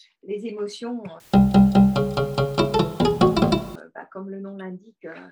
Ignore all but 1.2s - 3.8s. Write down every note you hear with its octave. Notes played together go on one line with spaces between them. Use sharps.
C2
C2
C2
C#3
C#3
C#3
C#3 E4
A4
E3
E2 G#4
A1 F#4
E4
A1
E4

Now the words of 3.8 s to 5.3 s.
bah, comme le nom l'indique,